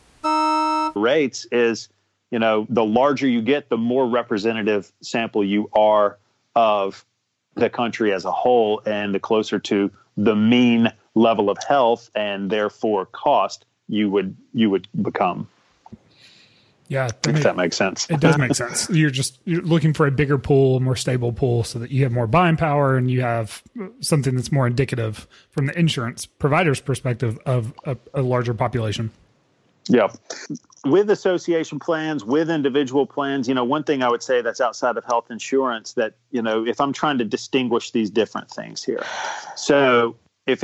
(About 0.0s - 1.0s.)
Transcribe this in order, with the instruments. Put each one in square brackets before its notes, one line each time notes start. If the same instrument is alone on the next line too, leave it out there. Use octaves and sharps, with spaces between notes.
[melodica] D#4 E6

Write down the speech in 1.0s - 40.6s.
rates. Is you know the larger you get, the more representative sample you are of the country as a whole, and the closer to the mean level of health and therefore cost you would you would become. Yeah, that, make, that makes sense. It does make sense. You're just you're looking for a bigger pool, more stable pool, so that you have more buying power and you have something that's more indicative from the insurance provider's perspective of a, a larger population. Yeah. With association plans, with individual plans, you know, one thing I would say that's outside of health insurance that, you know, if I'm trying to distinguish these different things here. So if